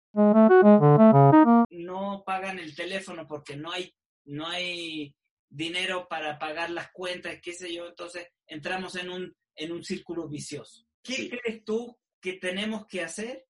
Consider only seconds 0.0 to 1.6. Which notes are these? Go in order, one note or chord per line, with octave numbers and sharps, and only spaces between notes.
G#3
A3
F#4
G#3
D3
A3
C#3
D#4
A#3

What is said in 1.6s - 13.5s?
no pagan el teléfono porque no hay, no hay dinero para pagar las cuentas, qué sé yo, entonces entramos en un, en un círculo vicioso. ¿Qué crees tú que tenemos que hacer?